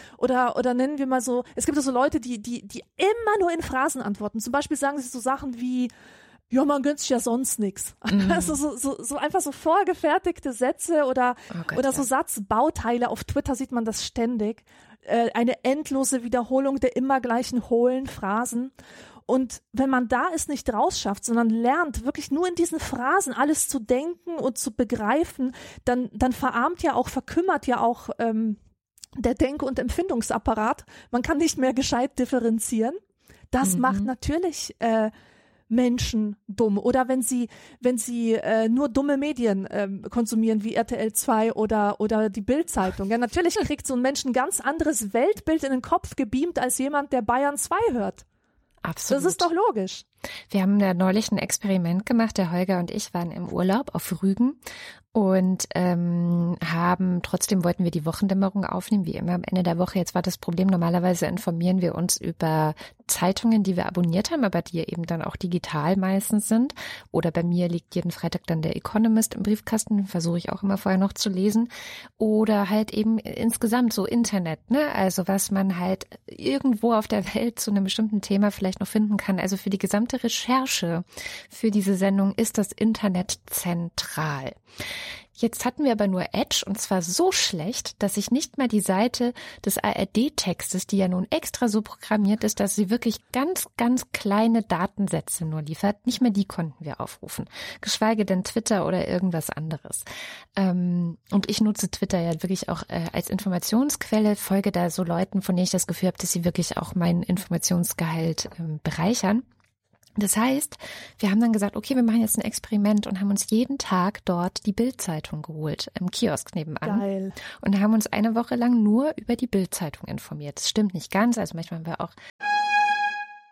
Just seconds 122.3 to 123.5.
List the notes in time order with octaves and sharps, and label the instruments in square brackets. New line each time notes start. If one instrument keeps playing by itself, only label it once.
[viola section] G#5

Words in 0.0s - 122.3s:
Oder, oder nennen wir mal so, es gibt so Leute, die, die, die immer nur in Phrasen antworten. Zum Beispiel sagen sie so Sachen wie, ja, man gönnt sich ja sonst nix. Mhm. Also so, so, so einfach so vorgefertigte Sätze oder, oh Gott, oder so ja. Satzbauteile. Auf Twitter sieht man das ständig. Äh, eine endlose Wiederholung der immer gleichen hohlen Phrasen. Und wenn man da es nicht rausschafft, sondern lernt, wirklich nur in diesen Phrasen alles zu denken und zu begreifen, dann, dann verarmt ja auch, verkümmert ja auch ähm, der Denk- und Empfindungsapparat. Man kann nicht mehr gescheit differenzieren. Das mhm. macht natürlich äh, Menschen dumm oder wenn sie wenn sie äh, nur dumme Medien äh, konsumieren wie RTL 2 oder oder die Bildzeitung. Ja, natürlich kriegt so ein Mensch ein ganz anderes Weltbild in den Kopf gebeamt als jemand, der Bayern 2 hört. Absolut. Das ist doch logisch. Wir haben da neulich ein Experiment gemacht. Der Holger und ich waren im Urlaub auf Rügen und ähm, haben trotzdem wollten wir die Wochendämmerung aufnehmen, wie immer am Ende der Woche. Jetzt war das Problem, normalerweise informieren wir uns über Zeitungen, die wir abonniert haben, aber die eben dann auch digital meistens sind. Oder bei mir liegt jeden Freitag dann der Economist im Briefkasten, versuche ich auch immer vorher noch zu lesen. Oder halt eben insgesamt so Internet, ne? Also was man halt irgendwo auf der Welt zu einem bestimmten Thema vielleicht noch finden kann. Also für die gesamte Recherche für diese Sendung ist das Internet zentral. Jetzt hatten wir aber nur Edge und zwar so schlecht, dass ich nicht mal die Seite des ARD-Textes, die ja nun extra so programmiert ist, dass sie wirklich ganz, ganz kleine Datensätze nur liefert, nicht mehr die konnten wir aufrufen. Geschweige denn Twitter oder irgendwas anderes. Ähm, und ich nutze Twitter ja wirklich auch äh, als Informationsquelle, folge da so Leuten, von denen ich das Gefühl habe, dass sie wirklich auch meinen Informationsgehalt ähm, bereichern. Das heißt, wir haben dann gesagt, okay, wir machen jetzt ein Experiment und haben uns jeden Tag dort die Bildzeitung geholt, im Kiosk nebenan. Geil. Und haben uns eine Woche lang nur über die Bildzeitung informiert. Das stimmt nicht ganz. Also manchmal haben wir auch